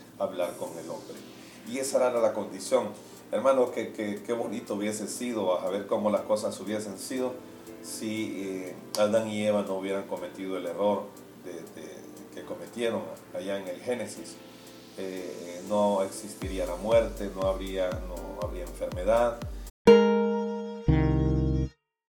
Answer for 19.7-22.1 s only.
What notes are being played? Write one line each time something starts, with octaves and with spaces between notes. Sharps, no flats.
G#3 A#4
C2 D#3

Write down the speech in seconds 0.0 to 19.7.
hablar con el hombre. Y esa era la condición. Hermano, qué, qué, bonito hubiese sido a ver cómo las cosas hubiesen sido si eh, Adán y Eva no hubieran cometido el error que cometieron allá en el Génesis. Eh, no existiría la muerte, no habría, no habría enfermedad